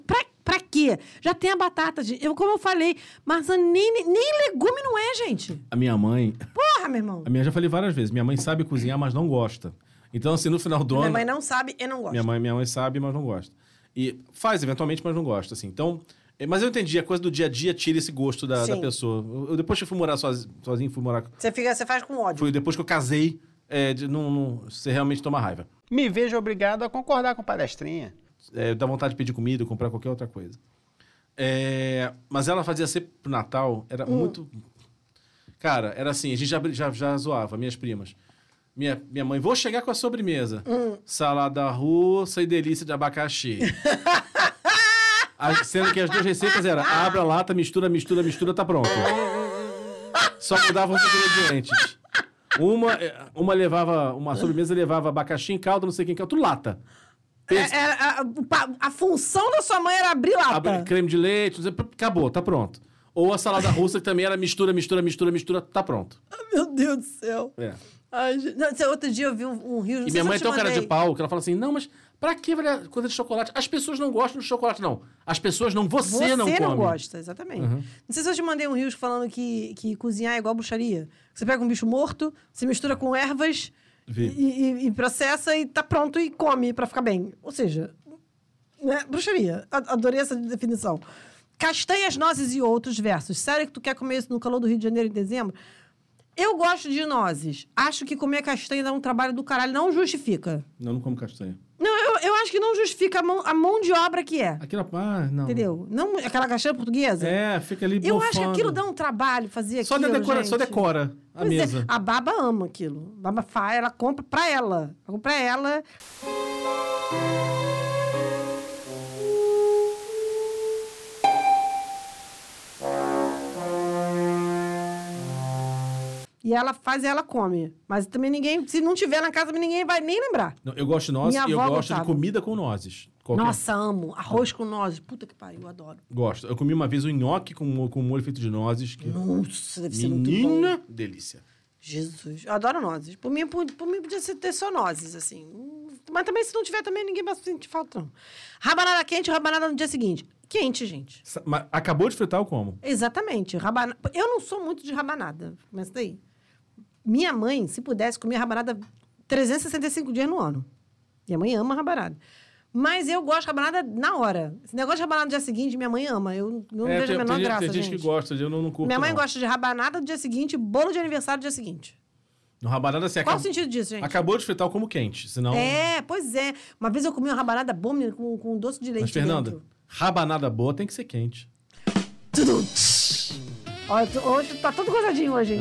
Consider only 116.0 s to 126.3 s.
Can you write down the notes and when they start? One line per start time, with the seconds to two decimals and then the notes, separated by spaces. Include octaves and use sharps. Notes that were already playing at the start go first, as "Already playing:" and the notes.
116.22 C#4 G#4 C5
116.65 E5 G#5 D6
117.11 C3 E3 E4
117.60 C#5
118.13 C#4 D#4 G#4
118.85 C3
119.18 G#4
120.07 A4
121.24 G5
122.81 C#2
123.57 F3
125.16 C3